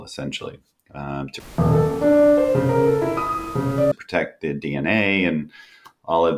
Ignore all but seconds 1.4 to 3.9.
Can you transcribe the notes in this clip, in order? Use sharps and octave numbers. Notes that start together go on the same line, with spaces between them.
D#1
A4
D4
C5
C#3
A#4
A4
E4
D#6
C#3
D5